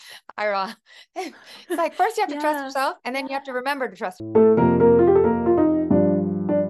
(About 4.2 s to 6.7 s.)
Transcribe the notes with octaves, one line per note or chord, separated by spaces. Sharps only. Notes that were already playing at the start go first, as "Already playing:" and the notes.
Already playing: A2
A3 A4
F2 C3 F3 A#3 A#4
A#3 A#4
F4
G4
A4
A#3 A#4
F4
D#4
G2 F3 D4
D4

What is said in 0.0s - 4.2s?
Ira. It's like first you have to yeah. trust yourself and then you have to remember to trust